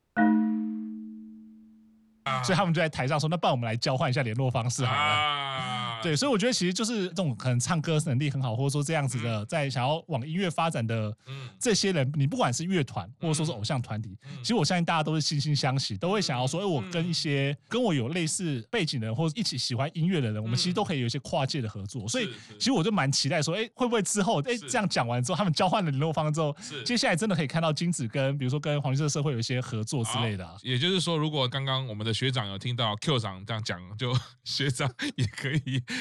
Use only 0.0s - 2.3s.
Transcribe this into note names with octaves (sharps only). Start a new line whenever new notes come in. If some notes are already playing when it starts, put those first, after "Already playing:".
A3 D#4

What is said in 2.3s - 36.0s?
所以他们就在台上说，那不然我们来交换一下联络方式好了。对，所以我觉得其实就是这种可能唱歌能力很好，或者说这样子的在。想要往音乐发展的这些人，你不管是乐团或者说是偶像团体，其实我相信大家都是惺惺相惜，都会想要说，哎，我跟一些跟我有类似背景的人，或者一起喜欢音乐的人，我们其实都可以有一些跨界的合作。所以，其实我就蛮期待说，哎，会不会之后，哎，这样讲完之后，他们交换了联络方式之后，接下来真的可以看到金子跟比如说跟黄金色社会有一些合作之类的。也就是说，如果刚刚我们的学长有听到 Q 长这样讲，就学长也可以，